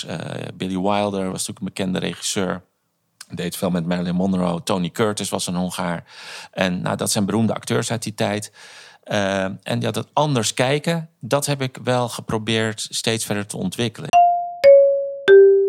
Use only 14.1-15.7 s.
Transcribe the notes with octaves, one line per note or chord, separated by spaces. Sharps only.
F5
C#5
G4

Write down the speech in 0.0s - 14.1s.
Eh, Billy Wilder was natuurlijk een bekende regisseur. Deed veel met Marilyn Monroe. Tony Curtis was een Hongaar. En nou, dat zijn beroemde acteurs uit die tijd. Uh, en ja, dat anders kijken, dat heb ik wel geprobeerd steeds verder te ontwikkelen.